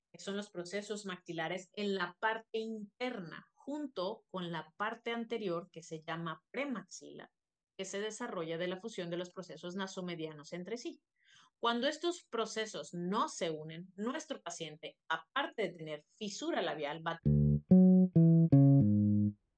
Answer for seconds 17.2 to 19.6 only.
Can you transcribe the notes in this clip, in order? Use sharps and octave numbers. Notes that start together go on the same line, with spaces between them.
D2
F#3
E3
C#3
G#2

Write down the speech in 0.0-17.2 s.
que son los procesos maxilares en la parte interna, junto con la parte anterior que se llama premaxila, que se desarrolla de la fusión de los procesos nasomedianos entre sí. Cuando estos procesos no se unen, nuestro paciente, aparte de tener fisura labial, va a